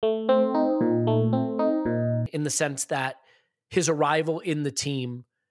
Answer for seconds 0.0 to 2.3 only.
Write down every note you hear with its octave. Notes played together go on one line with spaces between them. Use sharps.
A3
C4
D#4
A#2
A3
C4
D#4
A#2